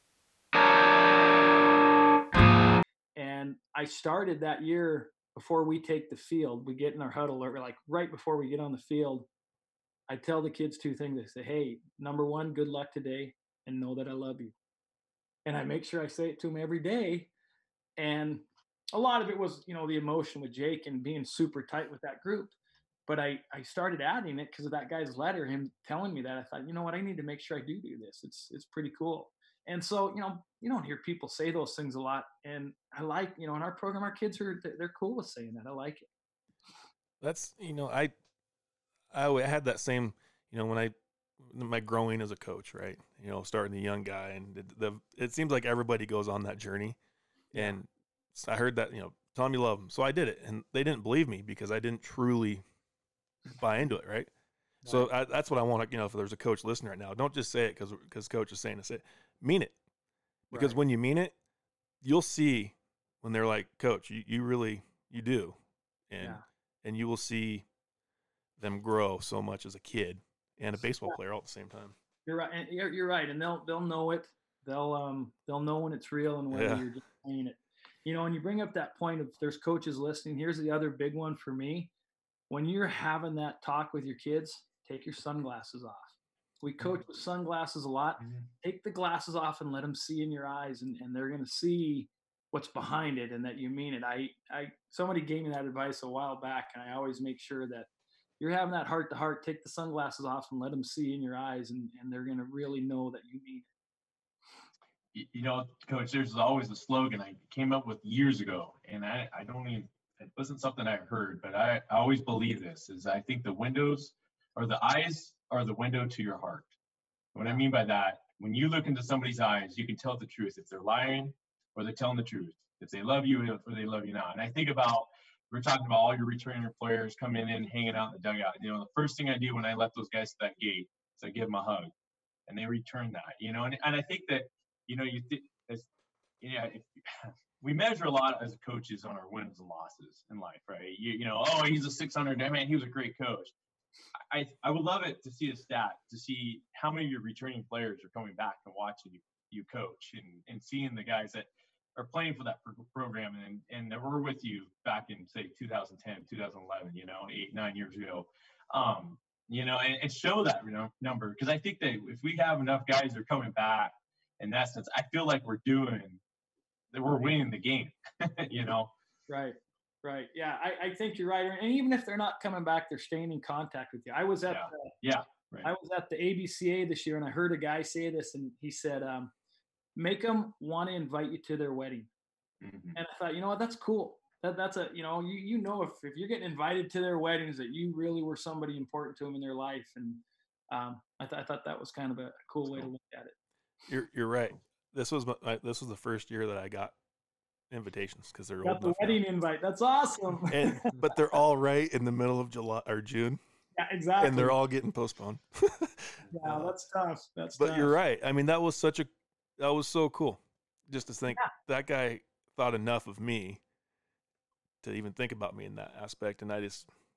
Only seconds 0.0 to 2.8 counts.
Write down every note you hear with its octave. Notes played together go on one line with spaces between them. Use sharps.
D4 A#4 C#5
D#2 G#2 F3 G#4